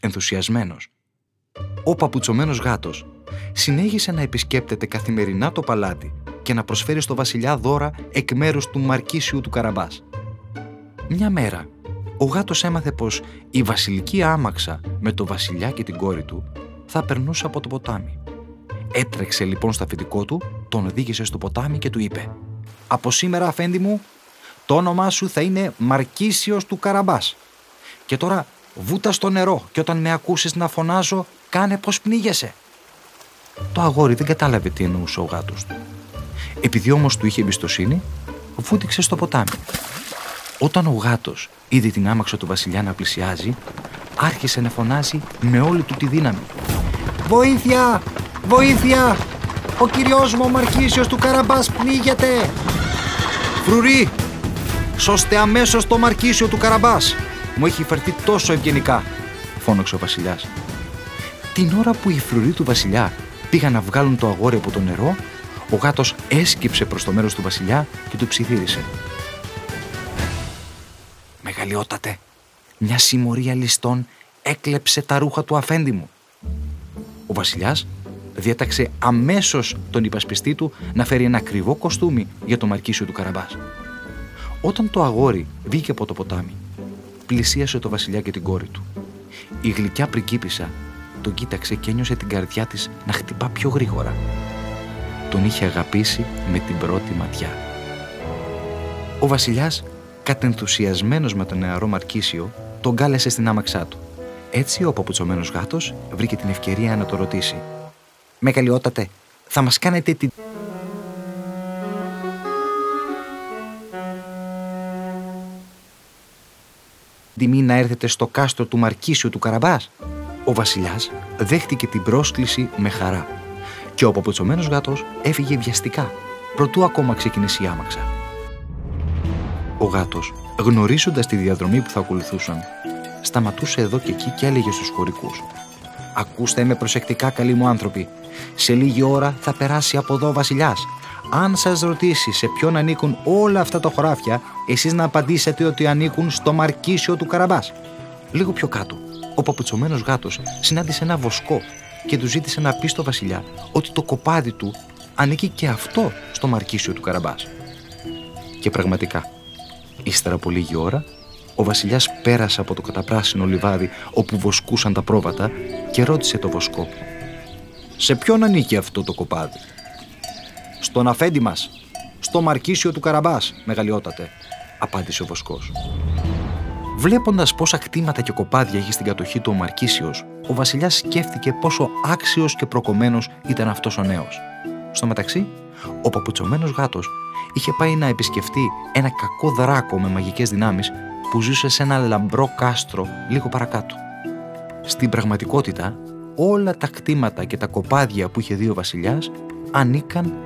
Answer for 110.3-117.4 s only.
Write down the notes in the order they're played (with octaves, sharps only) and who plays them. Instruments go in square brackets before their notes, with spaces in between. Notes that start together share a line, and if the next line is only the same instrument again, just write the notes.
[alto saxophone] A3
[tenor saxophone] F3 [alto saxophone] G#3
[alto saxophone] F#3
G#3
F#3
[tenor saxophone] G#3
F#4
F#4
[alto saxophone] C#4 [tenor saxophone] G#4
[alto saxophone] D4
C#4
D4
[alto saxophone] C#4 [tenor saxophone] F#4
[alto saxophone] A3
F#3
F#3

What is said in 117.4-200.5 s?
τιμή να έρθετε στο κάστρο του Μαρκίσιου του Καραμπάς» Ο βασιλιάς δέχτηκε την πρόσκληση με χαρά και ο παπουτσωμένος γάτος έφυγε βιαστικά, προτού ακόμα ξεκινήσει η άμαξα. Ο γάτος, γνωρίζοντας τη διαδρομή που θα ακολουθούσαν, σταματούσε εδώ και εκεί και έλεγε στους χωρικούς Ακούστε με προσεκτικά, καλοί μου άνθρωποι. Σε λίγη ώρα θα περάσει από εδώ ο Βασιλιάς. Αν σας ρωτήσει σε ποιον ανήκουν όλα αυτά τα χωράφια, εσείς να απαντήσετε ότι ανήκουν στο Μαρκίσιο του Καραμπάς. Λίγο πιο κάτω, ο παπουτσωμένος γάτος συνάντησε ένα βοσκό και του ζήτησε να πει στο Βασιλιά ότι το κοπάδι του ανήκει και αυτό στο Μαρκίσιο του Καραμπάς. Και πραγματικά, ύστερα από λίγη ώρα, ο βασιλιάς πέρασε από το καταπράσινο λιβάδι όπου βοσκούσαν τα πρόβατα και ρώτησε το βοσκό «Σε ποιον ανήκει αυτό το κοπάδι» «Στον αφέντη μας, στο μαρκίσιο του Καραμπάς, μεγαλειότατε», απάντησε ο βοσκός. Βλέποντας πόσα κτήματα και κοπάδια έχει στην κατοχή του ο Μαρκίσιος, ο Βασιλιάς σκέφτηκε πόσο άξιος και προκομμένος ήταν αυτός ο νέος. Στο μεταξύ, ο παπουτσωμένος γάτος είχε πάει να επισκεφτεί ένα κακό δράκο με μαγικές δυνάμεις που ζούσε σε ένα λαμπρό κάστρο λίγο παρακάτω. Στην πραγματικότητα, όλα τα κτήματα και τα κοπάδια που είχε δει ο βασιλιάς ανήκαν